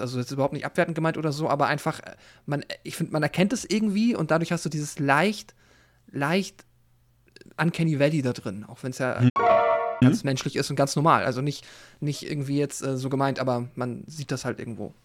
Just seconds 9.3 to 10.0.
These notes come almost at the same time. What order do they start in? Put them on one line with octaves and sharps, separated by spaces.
C#6 A#4 F5 E5 D5